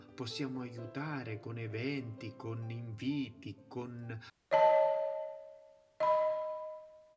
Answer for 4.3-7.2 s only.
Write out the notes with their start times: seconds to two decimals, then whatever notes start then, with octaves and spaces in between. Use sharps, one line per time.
4.51 C#5 D#5 A5
6.00 D#5 B5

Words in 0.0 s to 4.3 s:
possiamo aiutare con eventi, con inviti, con